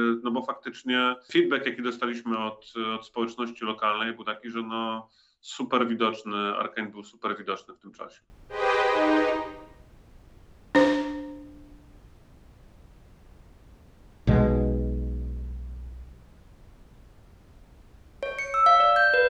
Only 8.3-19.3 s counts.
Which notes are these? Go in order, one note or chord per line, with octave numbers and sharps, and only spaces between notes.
G4 G#4 B4 C5 D#5 G5
D#4
D4 C5
B1 B2 G#3
C#5
C#7
E6
F5
D5
G6
B4